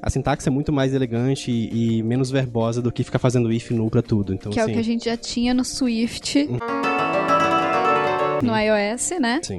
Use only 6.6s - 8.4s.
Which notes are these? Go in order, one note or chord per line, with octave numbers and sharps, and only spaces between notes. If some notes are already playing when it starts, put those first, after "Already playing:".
Already playing: A#3
C#4
B3 A4
E3
G3
E3 E4
B3 E4
E4
E3 F4
A#3 F#4
D3 A4
B4
F#3 C5
D3 C#5